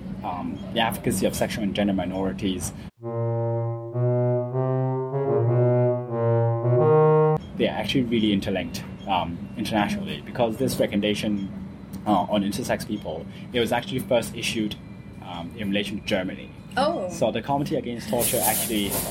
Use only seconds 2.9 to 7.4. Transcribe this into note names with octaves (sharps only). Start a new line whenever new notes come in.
A#2
B2
C3
C#3
A#2
B2
A#2
B2
D#3